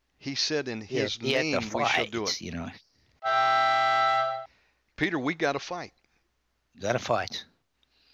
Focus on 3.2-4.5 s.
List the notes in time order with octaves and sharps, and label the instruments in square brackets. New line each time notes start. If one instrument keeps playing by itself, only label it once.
[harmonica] E5 G5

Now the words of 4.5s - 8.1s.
Peter, we got to fight. you got to fight,